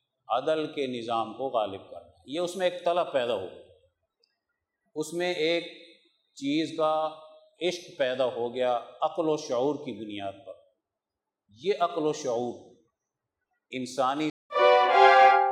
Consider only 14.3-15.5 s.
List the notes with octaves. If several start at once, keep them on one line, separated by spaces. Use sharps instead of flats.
F#4 B4 D5
G4 C5 F5 G#5